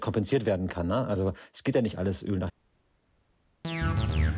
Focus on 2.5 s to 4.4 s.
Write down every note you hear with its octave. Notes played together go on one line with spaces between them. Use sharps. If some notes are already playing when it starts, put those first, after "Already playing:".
E3
D2 G2
A2
D#2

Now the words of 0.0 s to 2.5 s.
kompensiert werden kann. Ne? Also es geht ja nicht alles Öl nach